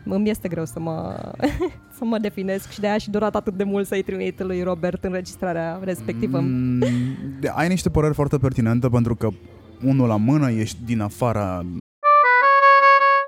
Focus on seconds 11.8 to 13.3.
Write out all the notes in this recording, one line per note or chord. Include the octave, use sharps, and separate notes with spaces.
D5
B4
C#5
C#5
C#5
C#5